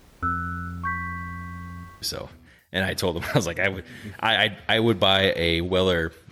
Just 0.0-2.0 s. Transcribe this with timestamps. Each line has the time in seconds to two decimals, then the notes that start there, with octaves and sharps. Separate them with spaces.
0.23 F2 E6 F#6
0.84 C#6 G6 B6